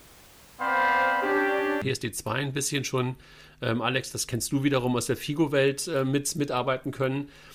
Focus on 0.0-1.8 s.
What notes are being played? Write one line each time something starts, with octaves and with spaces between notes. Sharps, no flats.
B3 C4 C5 D5 F5 B5
C#4 D4 G4